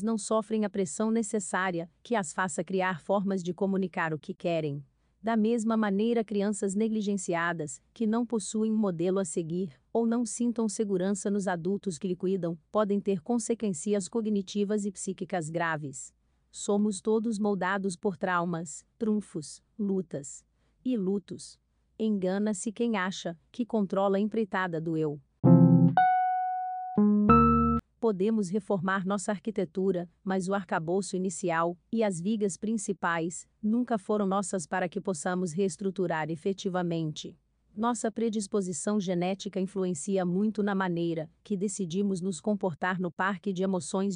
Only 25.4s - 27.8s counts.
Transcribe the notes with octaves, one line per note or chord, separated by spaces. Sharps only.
C3 E3 F3 C4
F#5
G#3
D2 A#3 E6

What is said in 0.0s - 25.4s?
não sofrem a pressão necessária que as faça criar formas de comunicar o que querem. Da mesma maneira, crianças negligenciadas, que não possuem um modelo a seguir, ou não sintam segurança nos adultos que lhe cuidam, podem ter consequências cognitivas e psíquicas graves. Somos todos moldados por traumas, trunfos, lutas e lutos. Engana-se quem acha que controla a empreitada do eu.